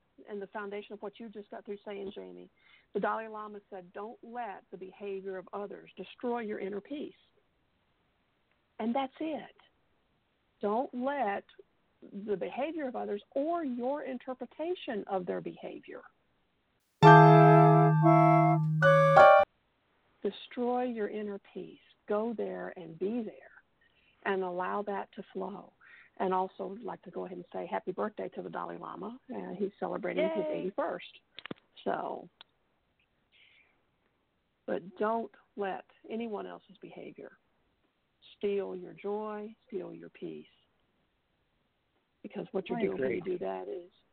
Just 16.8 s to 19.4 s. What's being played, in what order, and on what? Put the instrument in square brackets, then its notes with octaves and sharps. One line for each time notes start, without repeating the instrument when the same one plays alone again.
[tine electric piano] D#3 [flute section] E4 G#4 F5 [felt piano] A5 D6 G6
[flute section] E4 F5 C#6
[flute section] C#5 D6 [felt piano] F#6
[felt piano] D5 G5 [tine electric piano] D#5 C#6 F6